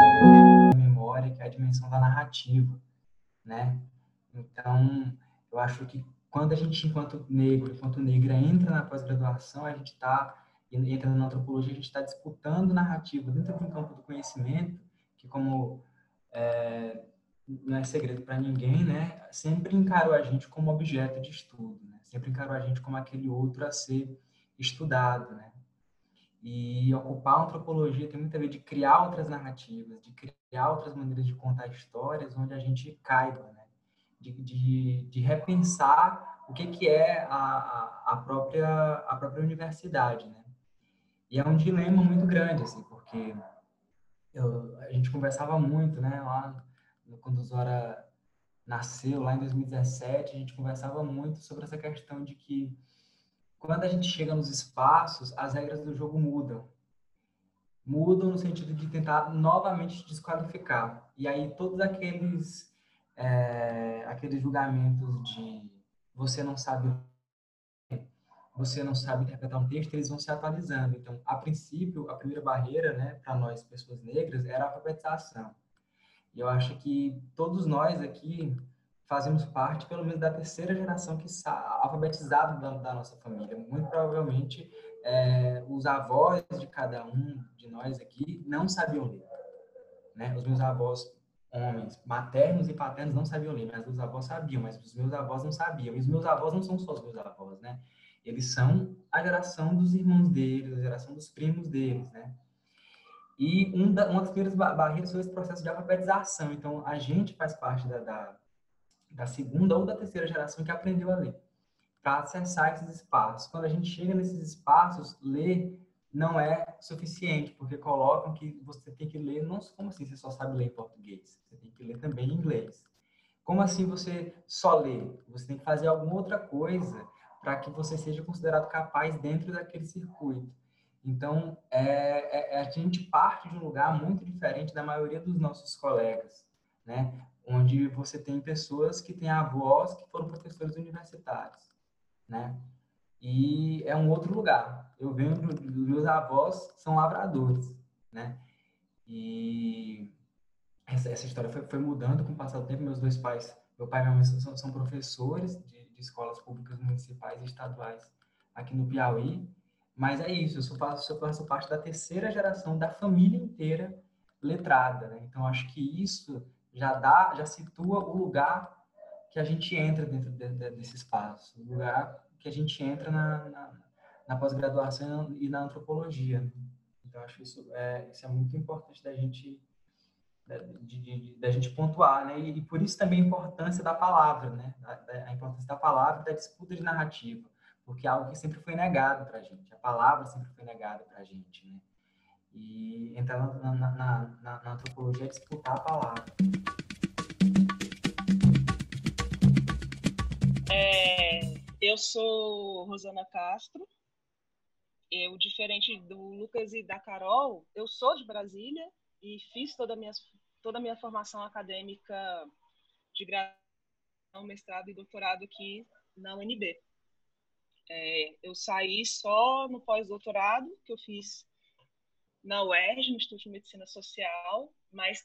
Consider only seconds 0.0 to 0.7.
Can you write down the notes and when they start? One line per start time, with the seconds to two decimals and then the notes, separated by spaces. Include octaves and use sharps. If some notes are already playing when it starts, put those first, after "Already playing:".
Already playing: G#5
0.21 F#3 B3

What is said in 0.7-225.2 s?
memória, que é a dimensão da narrativa, né? Então, eu acho que quando a gente, enquanto negro, enquanto negra, entra na pós-graduação, a gente está, entra na antropologia, a gente está disputando narrativa dentro de um campo do conhecimento, que como é, não é segredo para ninguém, né? Sempre encarou a gente como objeto de estudo? Sempre encarou a gente como aquele outro a ser estudado, né? E ocupar a antropologia tem muito a ver de criar outras narrativas, de criar outras maneiras de contar histórias onde a gente caiba, né? De, de, de repensar o que, que é a, a, própria, a própria universidade, né? E é um dilema muito grande, assim, porque eu, a gente conversava muito, né? Lá quando o Zora nasceu, lá em 2017, a gente conversava muito sobre essa questão de que quando a gente chega nos espaços, as regras do jogo mudam. Mudam no sentido de tentar novamente desqualificar. E aí todos aqueles, é, aqueles julgamentos de você não sabe você não sabe interpretar um texto, eles vão se atualizando. Então, a princípio, a primeira barreira, né, para nós, pessoas negras, era a alfabetização. E eu acho que todos nós aqui fazemos parte, pelo menos, da terceira geração que alfabetizada da, da nossa família. Muito provavelmente, é, os avós de cada um de nós aqui não sabiam ler. Né? Os meus avós, homens, maternos e paternos, não sabiam ler, mas os avós sabiam, mas os meus avós não sabiam. E os meus avós não são só os meus avós, né? Eles são a geração dos irmãos deles, a geração dos primos deles, né? E um da, uma das primeiras barreiras foi esse processo de alfabetização. Então, a gente faz parte da, da, da segunda ou da terceira geração que aprendeu a ler, para acessar esses espaços. Quando a gente chega nesses espaços, ler não é suficiente, porque colocam que você tem que ler, não como assim você só sabe ler em português, você tem que ler também em inglês. Como assim você só lê? Você tem que fazer alguma outra coisa para que você seja considerado capaz dentro daquele circuito. Então, é, é, a gente parte de um lugar muito diferente da maioria dos nossos colegas, né? Onde você tem pessoas que têm avós que foram professores universitários, né? E é um outro lugar. Eu venho dos meus avós são lavradores, né? E essa, essa história foi, foi, mudando com o passar do tempo. Meus dois pais, meu pai e minha mãe são, são professores de, de escolas públicas municipais e estaduais aqui no Piauí. Mas é isso, eu, sou, eu faço parte da terceira geração da família inteira letrada, né? Então acho que isso já dá, já situa o lugar que a gente entra dentro de, de, desse espaço, o lugar que a gente entra na, na, na pós-graduação e na antropologia. Né? Então acho isso é, isso é muito importante da gente da gente pontuar, né? E, e, por isso também a importância da palavra, né? A, a importância da palavra, da disputa de narrativa porque é algo que sempre foi negado para a gente, a palavra sempre foi negada para a gente, né? E entrar na, na, na, na, antropologia é disputar a palavra. É, eu sou Rosana Castro. Eu, diferente do Lucas e da Carol, eu sou de Brasília e fiz toda a minha, toda a minha formação acadêmica de graduação, mestrado e doutorado aqui na UNB. É, eu saí só no pós-doutorado, que eu fiz na UERJ, no Instituto de Medicina Social, mas